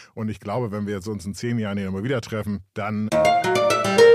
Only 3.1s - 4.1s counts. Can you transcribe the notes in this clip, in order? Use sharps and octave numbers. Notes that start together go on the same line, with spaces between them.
D#2
F5
F#3
D5
E5
G3
A#4